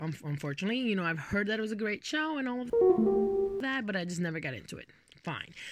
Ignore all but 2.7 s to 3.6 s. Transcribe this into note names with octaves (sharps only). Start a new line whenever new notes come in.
A#4
F#4
F4
A3
G4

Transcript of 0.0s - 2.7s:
Um, unfortunately, you know, I've heard that it was a great show and all of